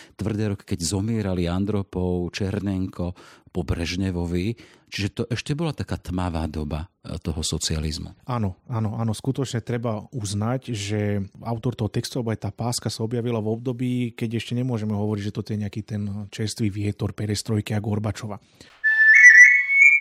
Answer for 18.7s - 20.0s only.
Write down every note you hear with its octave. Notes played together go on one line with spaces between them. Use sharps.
A6
C#7
B6
A6
B6
C#7
D7